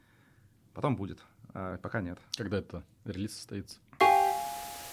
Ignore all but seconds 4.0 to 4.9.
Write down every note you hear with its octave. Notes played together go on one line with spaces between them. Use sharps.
G4 F5 G#5 C#6